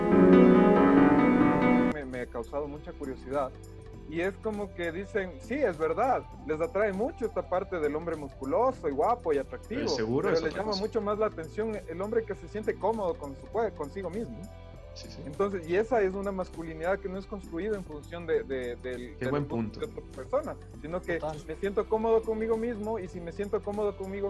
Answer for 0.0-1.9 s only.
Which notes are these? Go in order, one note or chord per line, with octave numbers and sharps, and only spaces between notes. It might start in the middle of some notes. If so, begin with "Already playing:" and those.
Already playing: F3 G#3 B3
F#2 F#3
B3
G#3
F#2
D3
B3
D3
B3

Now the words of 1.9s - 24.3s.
me, me ha causado mucha curiosidad y es como que dicen, sí, es verdad, les atrae mucho esta parte del hombre musculoso y guapo y atractivo. Pero, seguro les llama mucho más la atención el hombre que se siente cómodo con su consigo mismo. Sí, sí. Entonces, y esa es una masculinidad que no es construida en función de, de, de buen punto. otra persona, sino que me siento cómodo conmigo mismo y si me siento cómodo conmigo